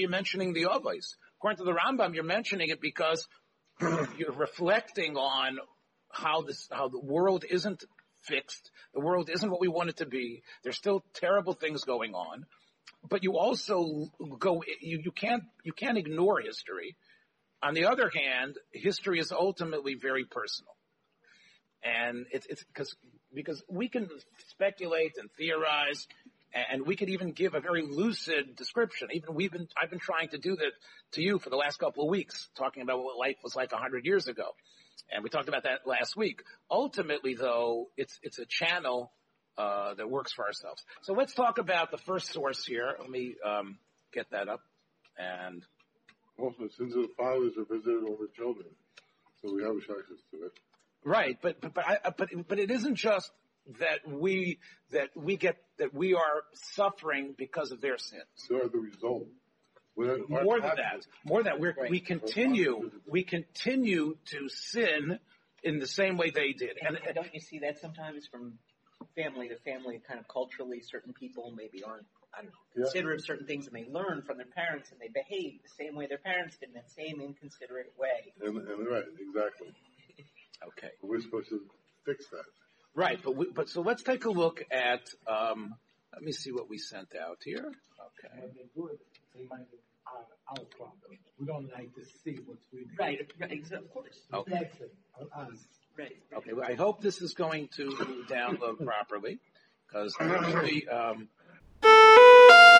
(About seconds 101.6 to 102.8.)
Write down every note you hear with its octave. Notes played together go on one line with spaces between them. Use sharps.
A4
B4
F5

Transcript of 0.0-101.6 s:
you're mentioning the Avos. According to the Rambam, you're mentioning it because you're reflecting on how this, how the world isn't fixed. The world isn't what we want it to be. There's still terrible things going on. But you also go, you, you can't, you can't ignore history. On the other hand, history is ultimately very personal. And it's, it's because, because we can speculate and theorize and we could even give a very lucid description. Even we've been, I've been trying to do that to you for the last couple of weeks, talking about what life was like a hundred years ago. And we talked about that last week. Ultimately though, it's, it's a channel, uh, that works for ourselves. So let's talk about the first source here. Let me, um, get that up and Also, sins of the fathers are visited over children. So we have a shaykhs to it. Right, but but but, I, but but it isn't just that we that we get that we are suffering because of their sins. They are the result. We're- More than that, more than that, we're, we continue we continue to sin in the same way they did, And, and and don't you see that sometimes from family to family, kind of culturally, certain people maybe aren't, I don't know, considerate of certain things and they learn from their parents and they behave the same way their parents did in that same inconsiderate way. And, and right, exactly. okay, We're supposed to fix that. right, but we, but so let's take a look at. Um, let me see what we sent out here. Okay, When they do it, they might our, our problem. We don't like to see what's really Right, right, of course. Okay. reflecting on us. Right. Okay, well, I hope this is going to download properly because usually, um,